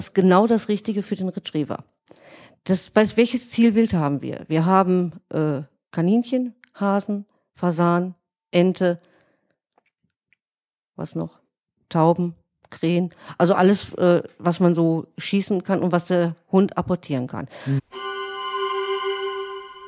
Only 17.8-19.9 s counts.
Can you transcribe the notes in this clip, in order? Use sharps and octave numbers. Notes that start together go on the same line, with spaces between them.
G4 C6 F#6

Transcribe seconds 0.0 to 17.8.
ist genau das Richtige für den Retriever. Das, welches Zielwild haben wir? Wir haben äh, Kaninchen, Hasen, Fasan, Ente, was noch? Tauben, Krähen. Also alles, äh, was man so schießen kann und was der Hund apportieren kann.